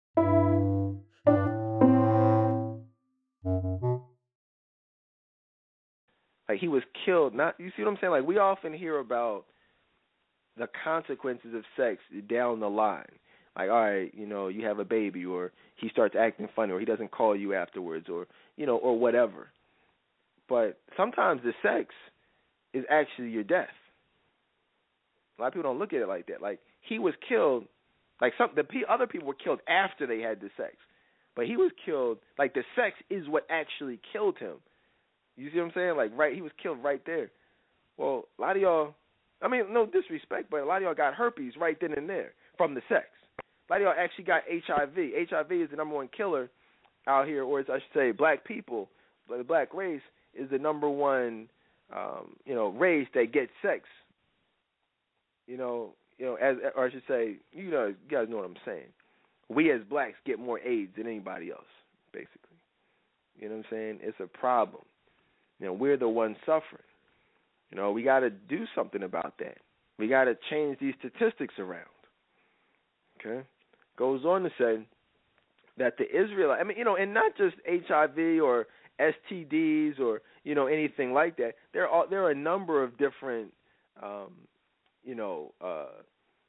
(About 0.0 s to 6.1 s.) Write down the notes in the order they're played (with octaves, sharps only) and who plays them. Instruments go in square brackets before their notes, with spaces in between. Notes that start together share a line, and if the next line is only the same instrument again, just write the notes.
[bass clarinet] G2 [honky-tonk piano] E4
[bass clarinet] A2 [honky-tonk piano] D4
[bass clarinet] G2
A2
[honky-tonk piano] C4
[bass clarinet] F#2
F#2
B2